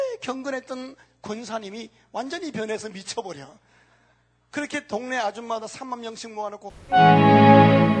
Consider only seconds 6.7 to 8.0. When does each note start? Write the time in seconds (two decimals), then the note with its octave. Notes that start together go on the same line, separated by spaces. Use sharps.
6.93 A2 E3 G#3 C#4 F#5
7.23 G#5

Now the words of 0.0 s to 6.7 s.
경건했던 권사님이 완전히 변해서 미쳐버려. 그렇게 동네 아줌마다 3만 명씩 모아놓고